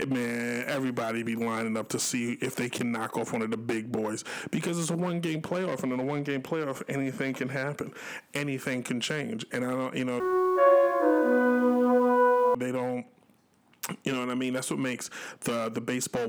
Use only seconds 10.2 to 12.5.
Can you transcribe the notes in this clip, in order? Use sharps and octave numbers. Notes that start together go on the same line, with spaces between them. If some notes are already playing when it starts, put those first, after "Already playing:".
Already playing: F#4
F4 C#5
F4
D#4 B4
B3
B4
A#3